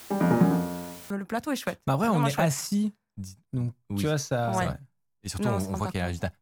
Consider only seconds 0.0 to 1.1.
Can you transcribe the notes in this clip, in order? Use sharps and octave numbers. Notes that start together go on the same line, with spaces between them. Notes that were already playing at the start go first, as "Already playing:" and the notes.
G3
F2
A#2
F#2
F2